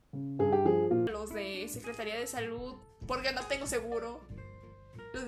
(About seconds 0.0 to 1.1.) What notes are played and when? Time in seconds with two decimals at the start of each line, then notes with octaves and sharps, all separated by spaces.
0.13 C#3
0.39 G2 G#4
0.52 G4
0.65 F3 G#4
0.90 A#2 F4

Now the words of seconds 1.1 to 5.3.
los de Secretaría de Salud, porque no tengo seguro. Los